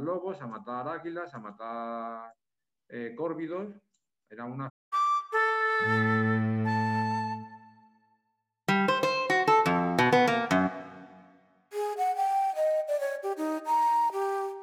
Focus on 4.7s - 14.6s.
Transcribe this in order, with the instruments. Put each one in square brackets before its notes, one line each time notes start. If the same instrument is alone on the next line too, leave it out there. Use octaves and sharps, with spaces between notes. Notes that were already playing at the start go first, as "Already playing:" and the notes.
[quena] D6
A4
[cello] A2
[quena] A5
[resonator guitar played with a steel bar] G3
C5
C5
F#4
A4
F2
B2
B3
A#3
F#2
[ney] G#4
F#5
G5
D#5
D5
C#5
G4
D#4
A#5
G4